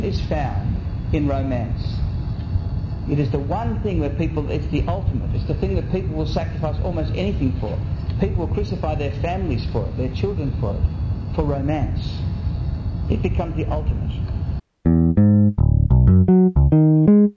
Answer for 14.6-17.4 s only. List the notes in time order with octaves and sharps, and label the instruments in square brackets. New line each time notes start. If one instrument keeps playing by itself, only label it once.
[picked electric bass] E2
G#2
D1
B1
F#2
F#3
C#2
D#3
G#3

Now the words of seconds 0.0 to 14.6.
is found in romance. It is the one thing where people, it's the ultimate. It's the thing that people will sacrifice almost anything for. People will crucify their families for it, their children for it, for romance. It becomes the ultimate